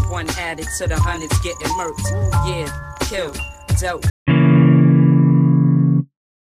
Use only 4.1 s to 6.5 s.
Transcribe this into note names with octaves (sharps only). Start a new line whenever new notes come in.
C#3 E3 A#3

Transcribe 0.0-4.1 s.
one added to the hundreds getting murked. Yeah, killed. Dealt